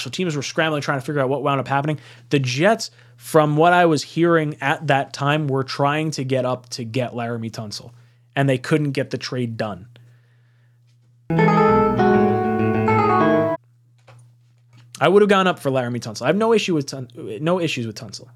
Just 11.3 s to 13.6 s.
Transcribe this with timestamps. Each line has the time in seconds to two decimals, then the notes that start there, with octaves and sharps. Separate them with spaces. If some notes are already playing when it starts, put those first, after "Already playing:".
Already playing: E3
11.38 G#3 A4
11.48 G#4
11.53 G#3 A4
11.68 B1
11.84 B1
11.99 G#3 F#4
12.14 A2
12.29 A2
12.44 A2
12.59 A2
12.75 A2
12.88 A2 A4
12.99 G#4
13.05 A2 F#4
13.20 D#3 E4